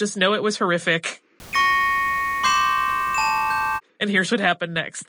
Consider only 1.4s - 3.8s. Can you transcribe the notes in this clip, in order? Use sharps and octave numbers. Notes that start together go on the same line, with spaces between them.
C#6 A#6 C#7 D#7
C6 D6 G6 C7 E7
A5 E7
G6